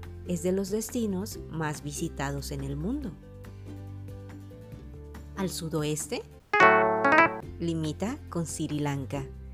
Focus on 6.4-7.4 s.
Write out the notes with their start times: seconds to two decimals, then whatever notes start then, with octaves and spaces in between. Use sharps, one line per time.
6.54 G#4
6.60 A2 F#3 A3 F#4
7.05 C#4
7.12 D#4
7.18 E4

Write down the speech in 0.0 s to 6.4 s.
Es de los destinos más visitados en el mundo. Al sudoeste